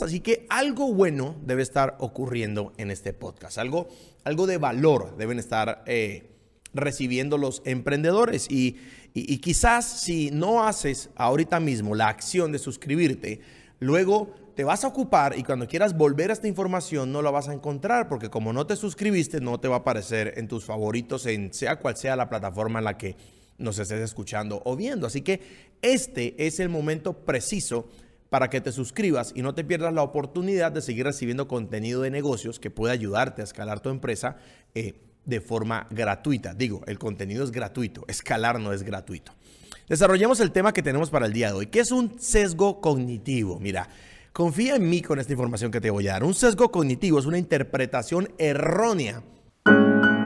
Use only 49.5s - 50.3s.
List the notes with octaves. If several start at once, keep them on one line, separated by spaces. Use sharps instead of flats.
A2 G#3 C#4 F#6
F#6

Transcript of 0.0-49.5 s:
Así que algo bueno debe estar ocurriendo en este podcast. Algo, algo de valor deben estar eh, recibiendo los emprendedores. y quizás si no haces ahorita mismo la acción de suscribirte, luego te vas a ocupar y cuando quieras volver a esta información no la vas a encontrar porque como no te suscribiste no te va a aparecer en tus favoritos en sea cual sea la plataforma en la que nos estés escuchando o viendo. Así que este es el momento preciso para que te suscribas y no te pierdas la oportunidad de seguir recibiendo contenido de negocios que puede ayudarte a escalar tu empresa eh, de forma gratuita. Digo, el contenido es gratuito, escalar no es gratuito. Desarrollemos el tema que tenemos para el día de hoy, que es un sesgo cognitivo. Mira, Confía en mí con esta información que te voy a dar. Un sesgo cognitivo es una interpretación errónea